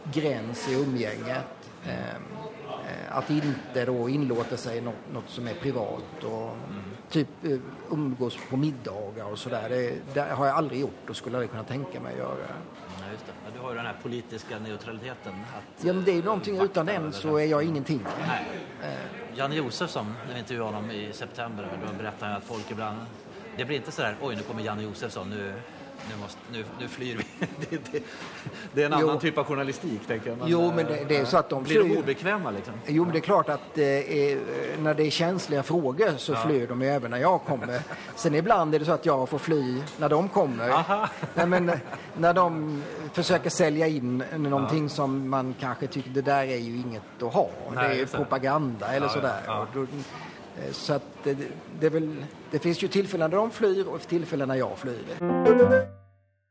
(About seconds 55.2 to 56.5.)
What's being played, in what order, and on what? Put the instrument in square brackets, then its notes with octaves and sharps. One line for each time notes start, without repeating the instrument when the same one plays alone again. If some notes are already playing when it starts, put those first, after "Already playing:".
Already playing: [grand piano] F3
C4
[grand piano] B3 [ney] A4
[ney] B4
[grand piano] G2
[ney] C5